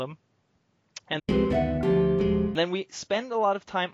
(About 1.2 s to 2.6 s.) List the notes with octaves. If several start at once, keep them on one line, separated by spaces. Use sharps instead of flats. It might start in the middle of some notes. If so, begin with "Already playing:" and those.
C2 F3 G#3 C4 G4 B4
D2 D#3 B3 D5 E5 F#5
D2 F3 G4
D#1 F#3 G#3